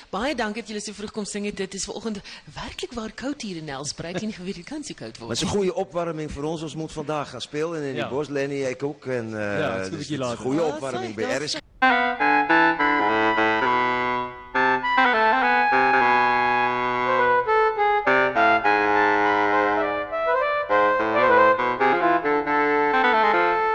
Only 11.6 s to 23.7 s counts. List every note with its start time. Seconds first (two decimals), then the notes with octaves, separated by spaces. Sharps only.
11.82 C4
11.91 B3 F5
12.20 D3 G#5
12.49 E3 A5
12.79 D3 B5
13.00 G#2
13.09 A2
13.37 A2
13.61 C3
13.66 B2
14.55 C3 A5
14.83 B5
14.97 C4
15.05 B3
15.13 A3 A5
15.33 C4
15.42 B3 G#5
15.72 C3
15.93 C3
16.01 B2
17.07 C5
17.19 B4
17.47 A4
17.77 G#4
18.07 C3 D5
18.35 A2 F5
18.64 G#2 G#5
18.95 A5
19.24 B5
19.52 C5
19.76 E5
19.82 D5
20.12 E5
20.27 B4
20.34 C5
20.41 D5
20.70 G#2 C5
20.99 A2
21.15 D5
21.18 B2 C5
21.29 A2 B4
21.37 C5
21.58 B2
21.80 C3 G#4
21.93 F3
22.01 E3 F4
22.24 D3 A4
22.46 D3 A4
22.93 C4
23.04 B3
23.13 A3
23.23 G#3
23.33 F3